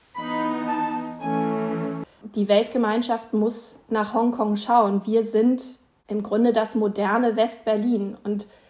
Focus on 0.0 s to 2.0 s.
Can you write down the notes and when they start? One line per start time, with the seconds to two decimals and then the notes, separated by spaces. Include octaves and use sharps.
0.15 E3 B3 D#4 B5
0.68 A5
1.21 E3 A3 C#4 G#5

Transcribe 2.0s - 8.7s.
die Weltgemeinschaft muss nach Hongkong schauen. Wir sind im Grunde das moderne West-Berlin. Und